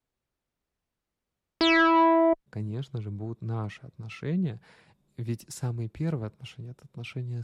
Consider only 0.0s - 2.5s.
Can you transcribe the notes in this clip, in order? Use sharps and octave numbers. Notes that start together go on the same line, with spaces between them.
E4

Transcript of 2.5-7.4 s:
конечно же, будут наши отношения, ведь самые первые отношения— это отношения